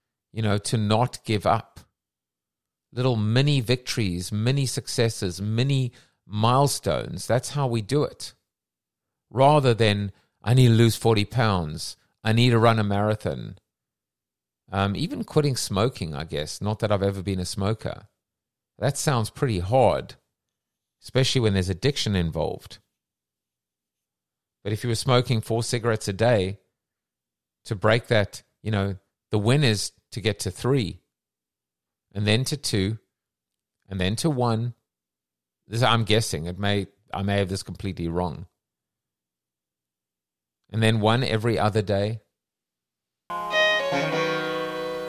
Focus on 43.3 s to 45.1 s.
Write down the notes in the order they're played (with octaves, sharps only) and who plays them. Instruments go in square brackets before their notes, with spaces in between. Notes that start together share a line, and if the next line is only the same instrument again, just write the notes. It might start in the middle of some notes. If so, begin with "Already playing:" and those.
Already playing: [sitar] F3 G#3
[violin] D#5
C#5
[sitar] C#3 F3
D#3
[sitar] D#3 F#3 [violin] B4
[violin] B4
B4